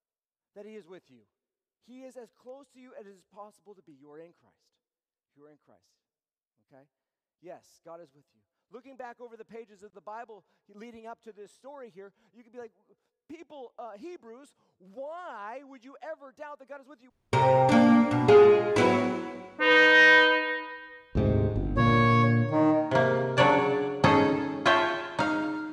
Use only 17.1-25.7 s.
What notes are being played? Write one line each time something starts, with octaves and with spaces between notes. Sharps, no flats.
C3 A#4
A#3 D4
B2
G#3 F4 G#4
F#3 B3 E4
D#4 B4
D2 G#2 C3
G1
A#2 D3 A#3 C#5
D#3
C3 A#3
C#3 F#3 D4 C#5 D5 A5
C#4 D#4 G#4 A4 D#5
F4 G#4 C#5 E5 G5 A5
D#4 F5